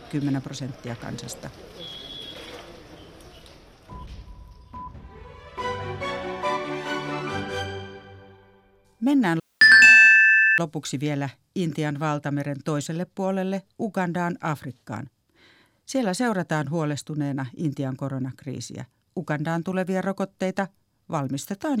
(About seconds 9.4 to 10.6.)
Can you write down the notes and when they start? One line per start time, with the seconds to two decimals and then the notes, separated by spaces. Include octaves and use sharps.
9.61 A6
9.72 G6
9.82 E7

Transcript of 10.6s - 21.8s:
lopuksi vielä Intian valtameren toiselle puolelle, Ugandaan, Afrikkaan. Siellä seurataan huolestuneena Intian koronakriisiä. Ugandaan tulevia rokotteita valmistetaan